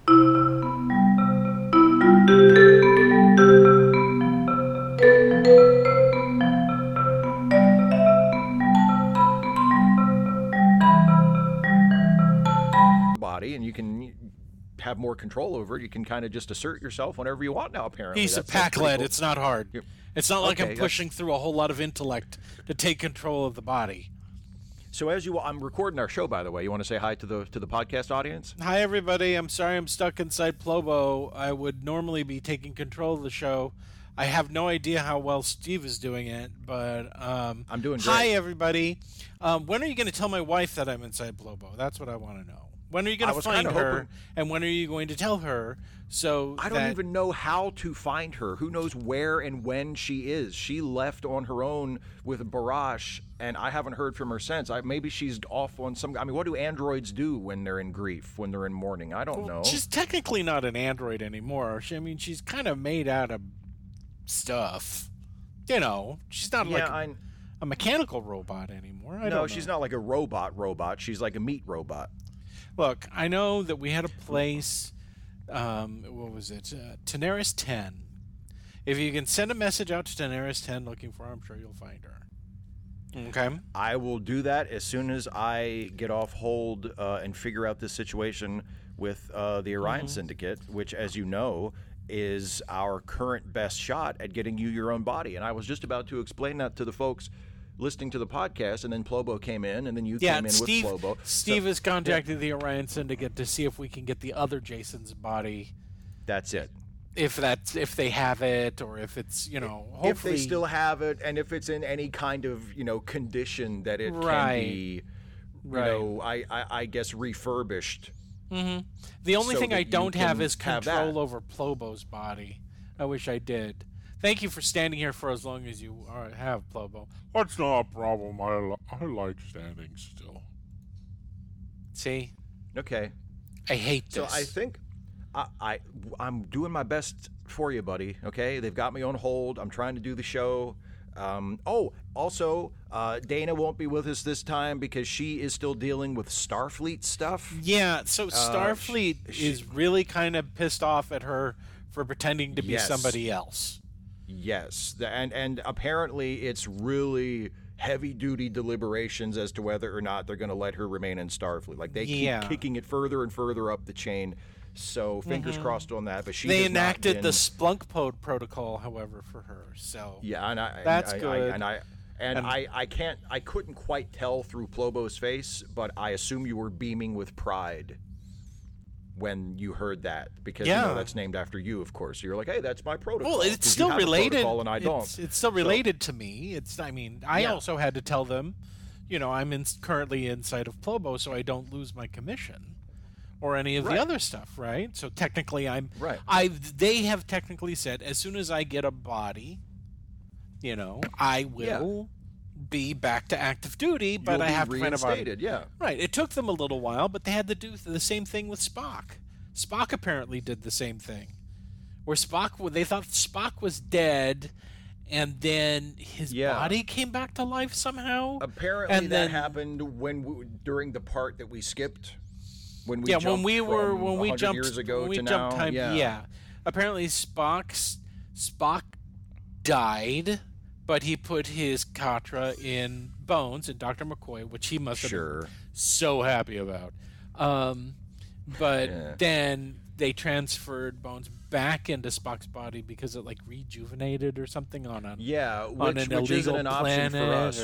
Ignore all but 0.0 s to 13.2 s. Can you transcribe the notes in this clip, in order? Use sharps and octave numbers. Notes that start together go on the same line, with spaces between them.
C3 E4
C3
B3
G3
C3
C3
B3 E4
G3 F4
C3 G4
G4
C3 A4
B3
A4
G3
C3 G4
C3
B3
F3
C3
C3
B4
B3 A4
F3
B4
C3
C3 C5
B3
F3
C3
C3
B3
G3 D5
C3
E5
C3
B3
G3
A5
C3
C3 B5
B3
C6
G3
C3
C3
G3
E3 B5
C3
C3
G3
E3
C3
C3 A5
G3 B5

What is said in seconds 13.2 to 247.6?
body and you can have more control over it. You can kind of just assert yourself whenever you want now. Apparently, He's a That's- that's pack pretty led. cool. It's not hard. Yep. It's not like Okay, I'm that's- pushing through a whole lot of intellect to take control of the body. So as you, I'm recording our show, by the way. You want to say hi to the to the podcast audience? Hi, everybody. I'm sorry I'm stuck inside Plobo. I would normally be taking control of the show. I have no idea how well Steve is doing it, but um, I'm doing Hi, everybody. Um, when are you going to tell my wife that I'm inside Plobo? That's what I want to know. When are you going to find her, hoping- and when are you going to tell her? So I don't that- even know how to find her. Who knows where and when she is? She left on her own with Barash, and I haven't heard from her since. I, maybe she's off on some. I mean, what do androids do when they're in grief? When they're in mourning? I don't know. She's technically not an android anymore. She, I mean, she's kind of made out of stuff. You know, she's not yeah, like I. a mechanical robot anymore. I No, she's not like a robot. Robot. She's like a meat robot. Look, I know that we had a place. Um, what was it? Uh, Tenaris 10. If you can send a message out to Tenaris 10 looking for her, I'm sure you'll find her. Okay. I will do that as soon as I get off hold uh, and figure out this situation with uh, the Orion Syndicate, which, as you know, is our current best shot at getting you your own body. And I was just about to explain that to the folks listening to the podcast, and then Plobo came in, and then you Yeah, came in Steve. with Plobo. Steve So has contacted the Orion Syndicate to see if we can get the other Jason's body, that's it. if that's if they have it, or if it's you know hopefully if they still have it, and if it's in any kind of you know condition that it Right. can be, you Right. know, I, I, I guess refurbished. Mm-hmm. The only so thing I don't have is have control that. over Plobo's body. I wish I did. Thank you for standing here for as long as you are, have, Plobo. That's not a problem. I, li- I like standing still. See, Okay. I hate this. So. I think I, I I'm doing my best for you, buddy. Okay, they've got me on hold. I'm trying to do the show. Um, oh, also, uh, Dana won't be with us this time because she is still dealing with Starfleet stuff. yeah. So Starfleet Uh, sh- is really kind of pissed off at her for pretending to be Yes. somebody else. Yes, and and apparently it's really heavy duty deliberations as to whether or not they're going to let her remain in Starfleet. Like they Yeah. keep kicking it further and further up the chain. So fingers crossed on that. But she Mm-hmm. They enacted the Splunk Pod protocol, however, for her. So Yeah, and I That's I, I- good. and I and, And- I I can't I couldn't quite tell through Plobo's face, but I assume you were beaming with pride when you heard that because you know that's named after you, of course. So you're like, hey, that's my protocol. Well, it's still related. and I don't. It's, it's still So- related to me. It's. I mean, I Yeah. also had to tell them, you know, I'm in, currently inside of Plobo, so I don't lose my commission or any of Right. the other stuff, right? So technically, I'm. Right. I. They have technically said as soon as I get a body, you know, I will be back to active duty, but You'll I have to find a body. reinstated, yeah. Right. It took them a little while, but they had to do the same thing with Spock. Spock apparently did the same thing. Where Spock, they thought Spock was dead, and then his Yeah. body came back to life somehow. Apparently, and that then, happened when we, during the part that we skipped. When we yeah, when jumped we were when we 100 jumped years ago when we to jumped now, time. yeah. Apparently, Spock's Spock died, but he put his Katra in Bones and Doctor McCoy, which he must have been so happy about. Um, but Yeah. then they transferred Bones back into Spock's body because it like rejuvenated or something on a Yeah, which, on an which isn't an option for us.